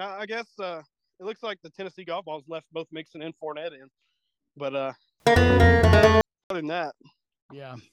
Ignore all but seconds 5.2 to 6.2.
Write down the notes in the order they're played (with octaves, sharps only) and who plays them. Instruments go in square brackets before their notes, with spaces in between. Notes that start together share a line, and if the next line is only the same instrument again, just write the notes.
[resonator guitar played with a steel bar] A#3
[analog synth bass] F2 [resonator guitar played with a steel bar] B3
[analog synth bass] F#2
[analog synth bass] F2 [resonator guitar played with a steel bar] A#3
[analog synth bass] F2 [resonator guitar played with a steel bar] A3
[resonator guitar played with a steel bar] G#3
A3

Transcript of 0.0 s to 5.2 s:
I, I guess uh, it looks like the Tennessee golf balls left both Mixon and Fournette in, but uh,